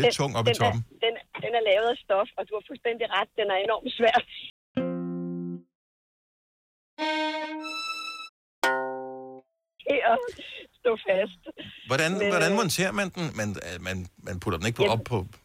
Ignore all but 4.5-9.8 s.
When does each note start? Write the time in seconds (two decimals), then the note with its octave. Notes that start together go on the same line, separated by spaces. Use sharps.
4.77 F3 C4
7.00 D#4
7.62 E6
8.63 C3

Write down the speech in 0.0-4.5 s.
lidt tung op i den toppen. Er, den, den er lavet af stof, og du har fuldstændig ret. Den er enormt svær